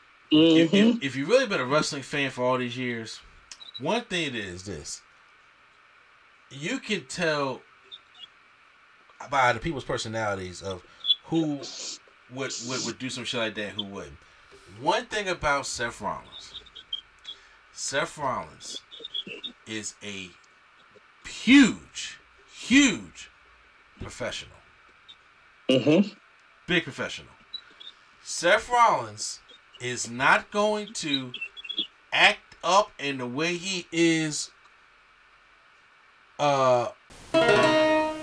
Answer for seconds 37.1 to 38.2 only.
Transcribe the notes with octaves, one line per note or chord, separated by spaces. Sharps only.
E4
A#3
G#3
B2
D#4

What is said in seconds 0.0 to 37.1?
If, Mhm. if, if you've really been a wrestling fan for all these years, one thing is this: you can tell by the people's personalities of who would, would would do some shit like that, who wouldn't. One thing about Seth Rollins, Seth Rollins is a huge, huge professional, Mm-hmm. big professional. Seth Rollins is not going to act up in the way he is uh